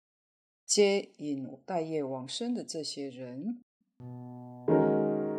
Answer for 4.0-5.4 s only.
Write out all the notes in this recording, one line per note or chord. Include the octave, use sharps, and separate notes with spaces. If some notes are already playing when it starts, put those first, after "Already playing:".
Already playing: B2
D#3 G#3 C#4 F#4 A#4